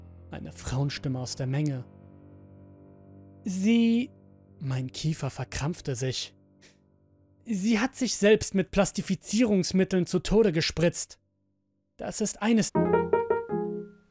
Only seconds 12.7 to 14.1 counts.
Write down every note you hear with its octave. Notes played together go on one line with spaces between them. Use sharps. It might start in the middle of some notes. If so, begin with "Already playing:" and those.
F2 F3 G#3 D#4
G#4
A#4
A#4
A#4
F3 G#3 G#4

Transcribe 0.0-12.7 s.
Eine Frauenstimme aus der Menge. Sie. Mein Kiefer verkrampfte sich. Sie hat sich selbst mit Plastifizierungsmitteln zu Tode gespritzt. Das ist eines